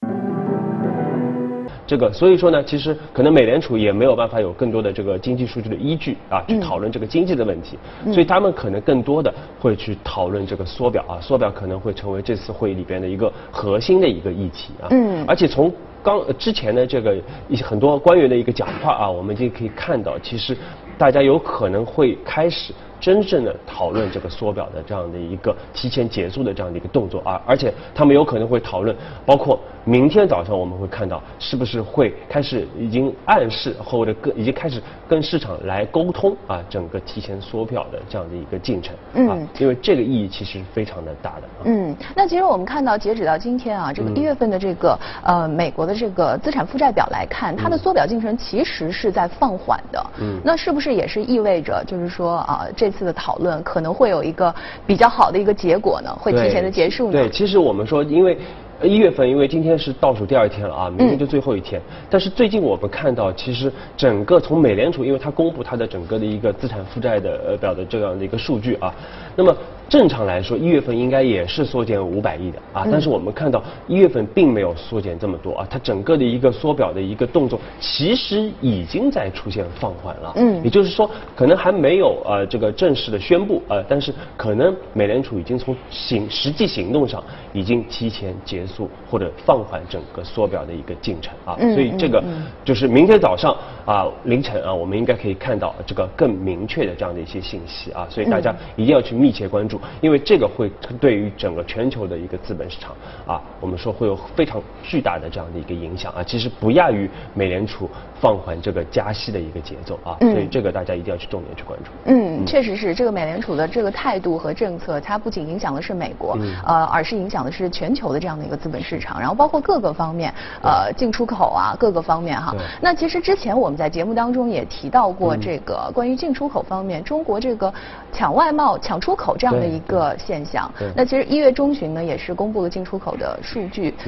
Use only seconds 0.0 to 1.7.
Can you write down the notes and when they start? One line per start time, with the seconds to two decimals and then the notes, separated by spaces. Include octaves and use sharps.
0.03 A2
0.09 B2 G3
0.29 E3
0.37 D3
0.46 A2 C3 E3
0.80 A2
0.84 B2 B3
0.98 D3
1.06 C3
1.14 B2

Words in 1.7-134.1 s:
这个所以说呢，其实可能美联储也没有办法有更多的这个经济数据的依据啊，去讨论这个。经济的问题，所以他们可能更多的会去讨论这个缩表啊，缩表可能会成为这次会议里边的一个核心的一个议题啊。嗯。而且从刚之前的这个一些很多官员的一个讲话啊，我们已经可以看到，其实大家有可能会开始。真正的讨论这个缩表的这样的一个提前结束的这样的一个动作啊，而且他们有可能会讨论，包括明天早上我们会看到是不是会开始已经暗示或者跟已经开始跟市场来沟通啊，整个提前缩表的这样的一个进程啊，因为这个意义其实非常的大的。嗯，那其实我们看到截止到今天啊，这个一月份的这个呃美国的这个资产负债表来看，它的缩表进程其实是在放缓的。嗯，那是不是也是意味着就是说啊这这次的讨论可能会有一个比较好的一个结果呢，会提前的结束呢？对，其实我们说，因为一月份，因为今天是倒数第二天了啊，明天就最后一天。但是最近我们看到，其实整个从美联储，因为它公布它的整个的一个资产负债的呃表的这样的一个数据啊，那么。正常来说，一月份应该也是缩减五百亿的啊，但是我们看到一月份并没有缩减这么多啊，它整个的一个缩表的一个动作其实已经在出现放缓了。嗯，也就是说，可能还没有呃这个正式的宣布呃，但是可能美联储已经从行实际行动上已经提前结束或者放缓整个缩表的一个进程啊，所以这个就是明天早上啊凌晨啊，我们应该可以看到这个更明确的这样的一些信息啊，所以大家一定要去密切关注。因为这个会对于整个全球的一个资本市场啊，我们说会有非常巨大的这样的一个影响啊，其实不亚于美联储放缓这个加息的一个节奏啊，所以这个大家一定要去重点去关注。嗯，确实是这个美联储的这个态度和政策，它不仅影响的是美国，呃，而是影响的是全球的这样的一个资本市场，然后包括各个方面，呃，进出口啊，各个方面哈。那其实之前我们在节目当中也提到过这个关于进出口方面，中国这个抢外贸、抢出口这样的。一个现象。那其实一月中旬呢，也是公布了进出口的数据。